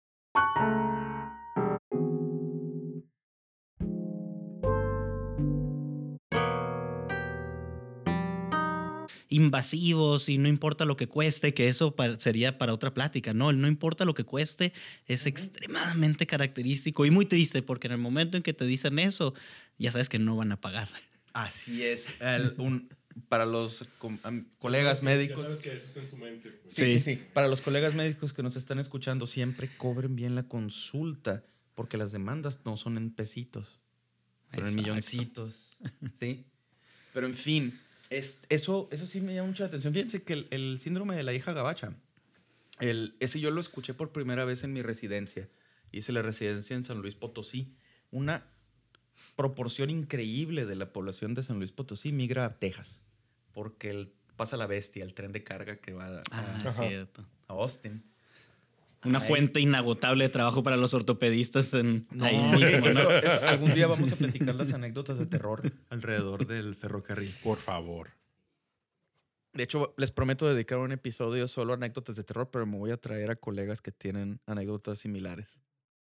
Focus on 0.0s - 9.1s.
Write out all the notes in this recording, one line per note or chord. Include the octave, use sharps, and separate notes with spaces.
A5 C#6 F#6
C#2 A3 A#5
E1 G3
D#3 E3 B3 C4 F#4 G#4
D#3 F3 G#3
G1 A#3 A4 C5
D3 B3
E2 B2 A#3 C#5
G4
F2 G3
D#4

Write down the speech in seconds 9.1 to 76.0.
invasivos y no importa lo que cueste, que eso sería para otra plática, ¿no? El no importa lo que cueste es extremadamente característico y muy triste porque en el momento en que te dicen eso, ya sabes que no van a pagar. Así es. un, para los colegas médicos. sabes que eso está en su mente. Pues. Sí, sí, Para los colegas médicos que nos están escuchando, siempre cobren bien la consulta, porque las demandas no son en pesitos, son en milloncitos. ¿Sí? Pero en fin, es, eso, eso sí me llama mucha atención. Fíjense que el, síndrome de la hija gabacha, el, ese yo lo escuché por primera vez en mi residencia. Hice la residencia en San Luis Potosí. Una proporción increíble de la población de San Luis Potosí migra a Texas porque pasa la bestia, el tren de carga que va a, ah, Austin. Una fuente inagotable de trabajo para los ortopedistas en algún día vamos a platicar las anécdotas de terror alrededor del ferrocarril. Por favor. De hecho, les prometo dedicar un episodio solo a anécdotas de terror, pero me voy a traer a colegas que tienen anécdotas similares.